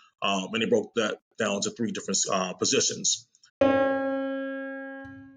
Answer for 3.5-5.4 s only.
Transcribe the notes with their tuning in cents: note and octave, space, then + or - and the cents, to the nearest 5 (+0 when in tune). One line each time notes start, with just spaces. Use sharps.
C#4 -45